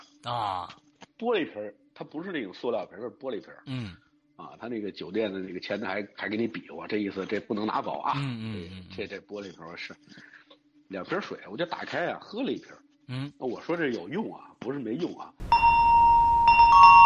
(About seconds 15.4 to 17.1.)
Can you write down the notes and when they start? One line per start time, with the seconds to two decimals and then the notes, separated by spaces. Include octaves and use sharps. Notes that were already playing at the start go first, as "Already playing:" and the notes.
15.52 A#5
16.48 A#5
16.59 A#5
16.72 C#6
16.83 A#5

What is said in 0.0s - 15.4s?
的啊，玻璃瓶，它不是那种塑料瓶，是玻璃瓶。嗯。啊，他那个酒店的那个前台还还给你比划，这意思这不能拿走啊。嗯嗯嗯，这这玻璃瓶是两瓶水，我就打开啊，喝了一瓶。嗯，我说这有用啊，不是没用啊。